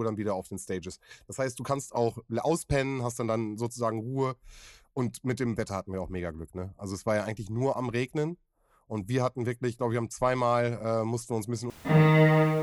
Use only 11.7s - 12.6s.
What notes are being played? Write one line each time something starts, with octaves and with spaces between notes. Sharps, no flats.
D#3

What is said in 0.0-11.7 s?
dann wieder auf den Stages. Das heißt, du kannst auch auspennen, hast dann dann sozusagen Ruhe. Und mit dem Wetter hatten wir auch mega Glück, ne? Also es war ja eigentlich nur am Regnen. Und wir hatten wirklich, ich glaube, wir haben zweimal, äh, mussten wir uns ein bisschen